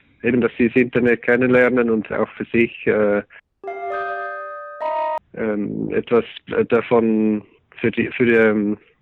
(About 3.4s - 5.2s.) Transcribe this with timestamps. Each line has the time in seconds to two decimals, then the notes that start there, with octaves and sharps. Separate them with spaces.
3.64 G4 F5
3.90 D5 D#6 G6
4.81 D#5 E5 A#5 B5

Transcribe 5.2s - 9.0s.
ähm, etwas davon für die, für die, ähm,